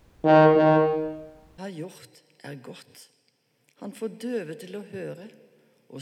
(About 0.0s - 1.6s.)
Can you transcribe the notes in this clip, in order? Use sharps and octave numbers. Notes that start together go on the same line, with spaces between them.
D#3
D#3